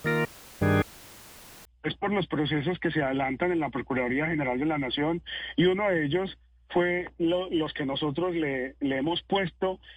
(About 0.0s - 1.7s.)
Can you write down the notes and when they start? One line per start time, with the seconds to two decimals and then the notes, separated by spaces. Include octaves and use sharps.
0.04 D#3 A#3 F4 A#4
0.61 G2 D#3 G3 D4 G#4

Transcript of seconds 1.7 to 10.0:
es por los procesos que se adelantan en la Procuraduría General de la Nación y uno de ellos fue los que nosotros le, le hemos puesto